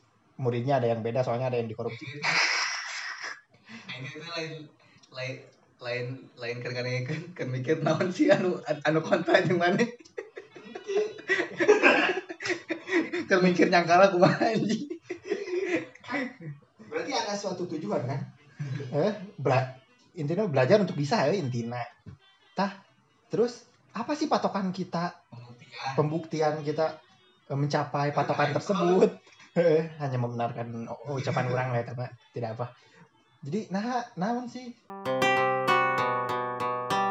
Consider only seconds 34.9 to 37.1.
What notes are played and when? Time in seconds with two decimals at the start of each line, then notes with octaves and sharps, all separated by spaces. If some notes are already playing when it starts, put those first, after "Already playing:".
Already playing: G3
35.05 C3
35.22 G4
35.37 C3
35.68 G3 F#4
35.98 B2
36.29 B2
36.60 B2
36.90 G3